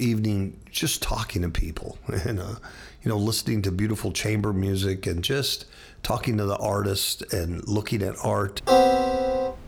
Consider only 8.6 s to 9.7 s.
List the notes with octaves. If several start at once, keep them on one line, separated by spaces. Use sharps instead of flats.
B3 C4 G4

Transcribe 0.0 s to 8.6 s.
evening just talking to people and uh, you know listening to beautiful chamber music and just talking to the artist and looking at art,